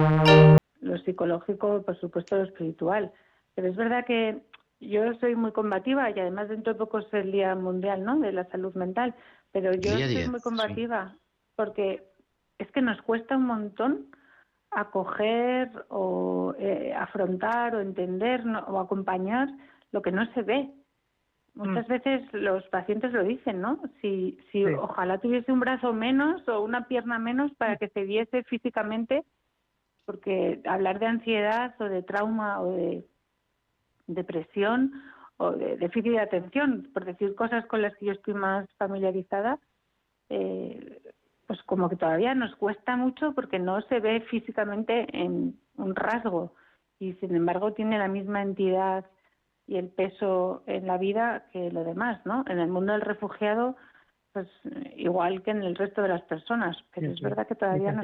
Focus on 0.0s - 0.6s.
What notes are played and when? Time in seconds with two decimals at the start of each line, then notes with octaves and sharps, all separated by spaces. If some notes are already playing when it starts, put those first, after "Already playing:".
Already playing: D#3
0.26 G4 A#4 D5 G5 A#5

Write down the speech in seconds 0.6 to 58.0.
lo psicológico, por supuesto, lo espiritual. Pero es verdad que yo soy muy combativa y además dentro de poco es el Día Mundial, ¿no? De la Salud Mental. Pero yo soy 10, muy combativa porque es que nos cuesta un montón acoger o eh, afrontar o entender ¿no? o acompañar lo que no se ve. Muchas veces los pacientes lo dicen, ¿no? Si, si Sí. ojalá tuviese un brazo menos o una pierna menos para que se viese físicamente, porque hablar de ansiedad o de trauma o de depresión o de déficit de atención, por decir cosas con las que yo estoy más familiarizada, eh, pues como que todavía nos cuesta mucho porque no se ve físicamente en un rasgo y sin embargo tiene la misma entidad y el peso en la vida que lo demás, ¿no? En el mundo del refugiado, pues igual que en el resto de las personas, pero Sí, es verdad que todavía nos